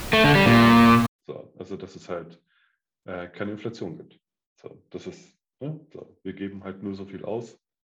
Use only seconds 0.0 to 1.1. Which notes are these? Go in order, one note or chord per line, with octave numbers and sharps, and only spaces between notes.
A3
D3
G3
A#2